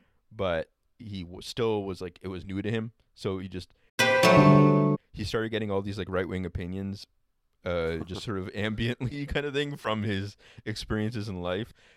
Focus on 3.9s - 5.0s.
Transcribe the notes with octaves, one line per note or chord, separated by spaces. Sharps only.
G4 B4 C5 G6
F#3 A3
D3 G3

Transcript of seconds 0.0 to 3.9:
but he still was like it was new to him, so he just